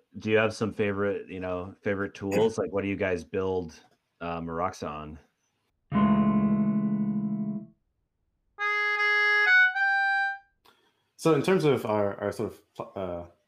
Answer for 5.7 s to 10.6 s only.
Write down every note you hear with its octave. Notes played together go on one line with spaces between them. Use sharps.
C#3 E3 G#3 A3
G#4
G#4
F#5
G5